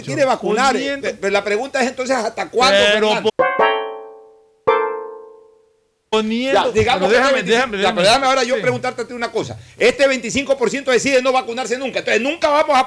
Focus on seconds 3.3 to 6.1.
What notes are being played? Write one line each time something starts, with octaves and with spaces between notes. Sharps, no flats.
C5 C#5 F#5
A4 C#5 E5 G5 A#5
A4 A#4 C5 C6 D6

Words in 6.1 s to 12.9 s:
poniendo- Ya, digamos pero déjame- este 25 déjame- ya, déjame. pero déjame ahora yo Sí. preguntarte a ti una cosa. Este 25% decide no vacunarse nunca. Entonces nunca vamos a